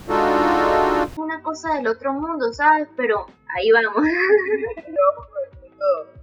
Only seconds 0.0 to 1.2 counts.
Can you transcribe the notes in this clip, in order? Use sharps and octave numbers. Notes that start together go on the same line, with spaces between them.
G#3 D4 D#4 F4 F#4 A4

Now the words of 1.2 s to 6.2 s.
una cosa del otro mundo, ¿sabes? Pero ahí vamos. vamos con el todo.